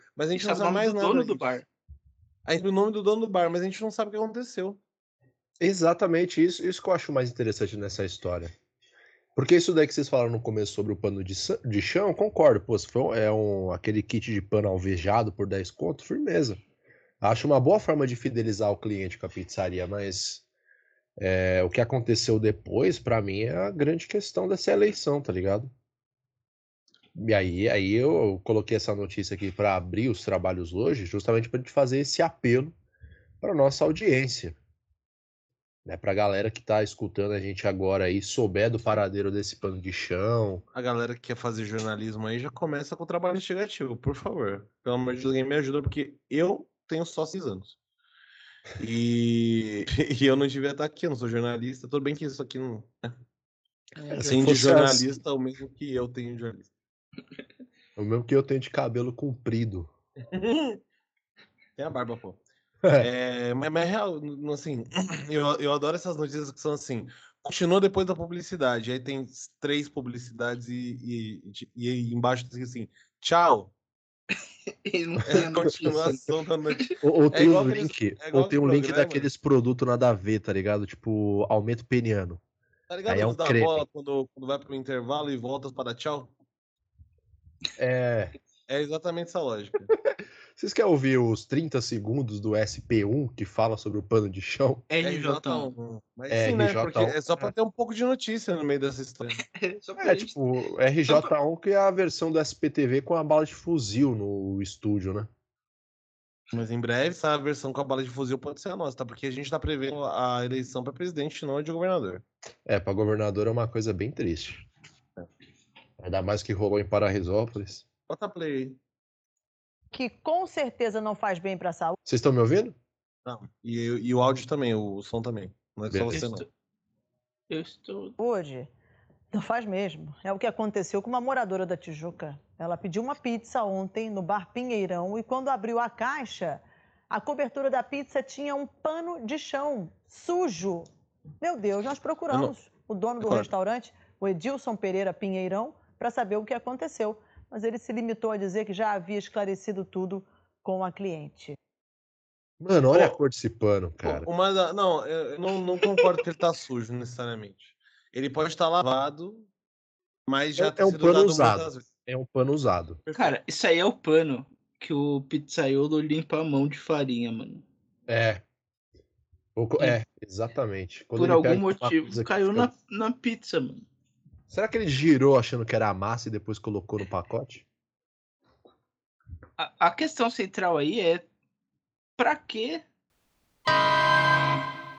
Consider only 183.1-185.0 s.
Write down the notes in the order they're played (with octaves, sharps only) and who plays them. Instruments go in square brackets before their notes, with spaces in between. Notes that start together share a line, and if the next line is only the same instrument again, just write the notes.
[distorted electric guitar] C#3 E4 [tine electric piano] D#5 B5 [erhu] C6 [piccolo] G6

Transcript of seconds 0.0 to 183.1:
Mas a gente Sabe não o sabe nome mais do nada. dono do gente. bar. A gente sabe o nome do dono do bar, mas a gente não sabe o que aconteceu. Exatamente isso, isso que eu acho mais interessante nessa história. Porque isso daí que vocês falaram no começo sobre o pano de, de chão, eu concordo. Pô, se for é um, aquele kit de pano alvejado por 10 conto, firmeza. Acho uma boa forma de fidelizar o cliente com a pizzaria, mas é, o que aconteceu depois, pra mim, é a grande questão dessa eleição, tá ligado? E aí, aí eu coloquei essa notícia aqui pra abrir os trabalhos hoje, justamente pra gente fazer esse apelo para nossa audiência né, pra galera que tá escutando a gente agora aí, souber do paradeiro desse pano de chão. A galera que quer fazer jornalismo aí já começa com o trabalho investigativo, por favor. Pelo amor de Deus, alguém me ajuda, porque eu tenho só seis anos. E, e eu não devia estar aqui, eu não sou jornalista. Tudo bem que isso aqui não. É, se Tem de jornalista o mesmo que eu tenho de jornalista. O mesmo que eu tenho de cabelo comprido. Tem a barba, pô. É, mas, mas real, n- assim, eu, eu adoro essas notícias que são assim. Continua depois da publicidade. Aí tem três publicidades e, e, e aí embaixo tem assim, tchau. E não tem a a notícia. continuação da notícia. Ou, tem um link, ou tem um link daqueles produtos nada a ver, tá ligado? Tipo, aumento peniano. Tá ligado Aí é um da creme. bola quando, quando vai pro intervalo e volta para tchau? É. É exatamente essa lógica. Vocês querem ouvir os 30 segundos do SP1 que fala sobre o pano de chão? RJ1. RJ1. Mas É, sim, né? RJ1. Porque é só pra ter um pouco de notícia no meio dessa história. É, gente- tipo, RJ1 que é a versão do SPTV com a bala de fuzil no estúdio, né? Mas em breve, essa versão com a bala de fuzil pode ser a nossa, tá? Porque a gente tá prevendo a eleição pra presidente, não a de governador. É, pra governador é uma coisa bem triste. Ainda mais que rolou em Paraisópolis. Bota play aí. Que com certeza não faz bem para a saúde. Vocês estão me ouvindo? Não. E, e o áudio também, o som também. Não é só você, não. Eu estou. Não faz mesmo. É o que aconteceu com uma moradora da Tijuca. Ela pediu uma pizza ontem no bar Pinheirão e quando abriu a caixa, a cobertura da pizza tinha um pano de chão sujo. Meu Deus, nós procuramos o dono do Claro. restaurante, o Edilson Pereira Pinheirão, para saber o que aconteceu. Mas ele se limitou a dizer que já havia esclarecido tudo com a cliente. Mano, olha Pô, a cor desse pano, cara. Uma Não, eu não, não concordo que ele tá sujo, necessariamente. Ele pode estar lavado, mas já É- ter é um sido pano usado. É um pano usado. Cara, isso aí é o pano que o pizzaiolo limpa a mão de farinha, mano. É. Co- É, exatamente. Quando Por algum motivo, caiu fica- na, na pizza, mano. Será que ele girou achando que era a massa e depois colocou no pacote? A, a questão central aí é pra que